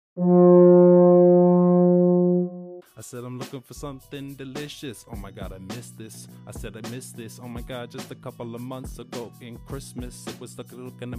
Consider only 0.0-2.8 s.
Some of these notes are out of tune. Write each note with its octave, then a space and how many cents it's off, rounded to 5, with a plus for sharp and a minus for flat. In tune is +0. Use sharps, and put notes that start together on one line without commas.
F3 +30